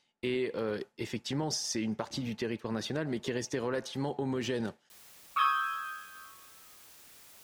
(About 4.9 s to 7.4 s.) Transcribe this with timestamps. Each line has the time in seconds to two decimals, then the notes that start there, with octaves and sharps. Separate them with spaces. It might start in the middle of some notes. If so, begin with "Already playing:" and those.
5.36 C#6 D#6 E6 G6 G#6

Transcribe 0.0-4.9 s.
Et euh, effectivement, c'est une partie du territoire national, mais qui est restée relativement homogène